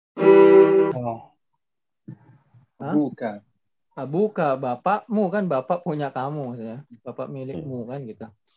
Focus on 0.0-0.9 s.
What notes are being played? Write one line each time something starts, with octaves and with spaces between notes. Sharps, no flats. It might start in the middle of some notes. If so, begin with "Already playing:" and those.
E3 G3